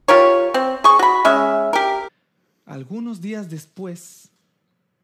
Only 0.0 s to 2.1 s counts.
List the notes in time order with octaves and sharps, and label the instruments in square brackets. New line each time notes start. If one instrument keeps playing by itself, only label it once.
[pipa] F4 G4 A#4 C#5
C4
G#4 C#6
F#4 B5
G#3 C#4 E5
G4 A#4